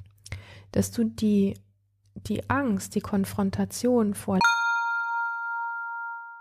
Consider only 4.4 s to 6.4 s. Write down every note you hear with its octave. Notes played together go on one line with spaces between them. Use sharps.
A#5 F6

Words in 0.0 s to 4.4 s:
dass du die, die Angst, die Konfrontation vor